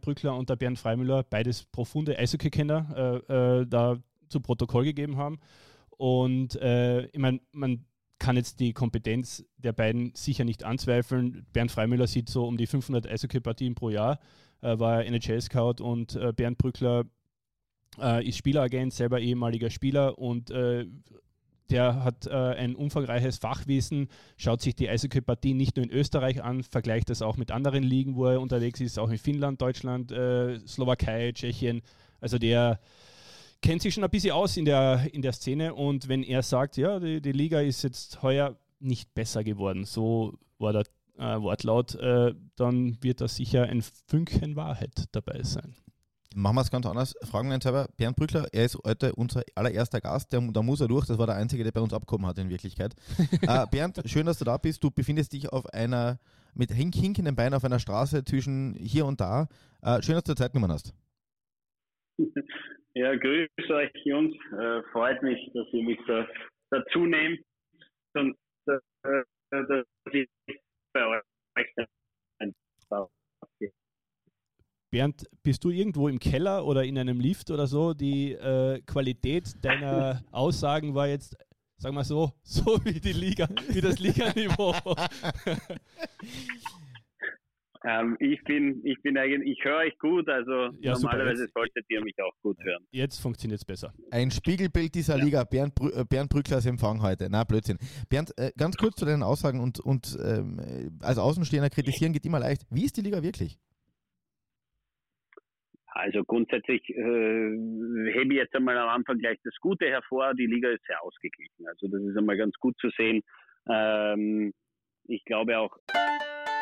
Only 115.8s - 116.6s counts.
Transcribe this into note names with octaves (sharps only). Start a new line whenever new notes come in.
G5
D4 F5
A5
D4
A4 A5